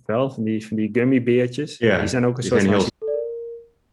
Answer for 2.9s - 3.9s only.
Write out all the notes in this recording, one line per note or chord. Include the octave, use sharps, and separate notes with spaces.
A4
D5
A#4